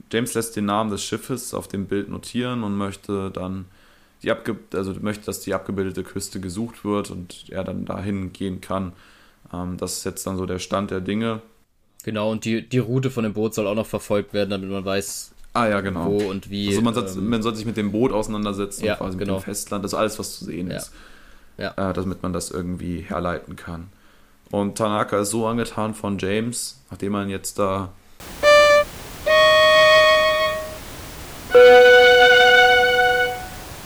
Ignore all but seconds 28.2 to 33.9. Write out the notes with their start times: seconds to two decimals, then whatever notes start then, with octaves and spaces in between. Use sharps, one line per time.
28.44 D5
29.28 D#5 C#6
31.55 B4 F#5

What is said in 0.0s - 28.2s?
James lässt den Namen des Schiffes auf dem Bild notieren und möchte dann die abge also möchte, dass die abgebildete Küste gesucht wird und er dann dahin gehen kann. Ähm, das ist jetzt dann so der Stand der Dinge. Genau, und die, die Route von dem Boot soll auch noch verfolgt werden, damit man weiß, Ah ja, genau. wo und wie. Also man soll, ähm, man soll sich mit dem Boot auseinandersetzen, Ja, quasi genau. mit dem Festland, das ist alles, was zu sehen Ja. ist. Ja. Äh, damit man das irgendwie herleiten kann. Und Tanaka ist so angetan von James, nachdem man ihn jetzt da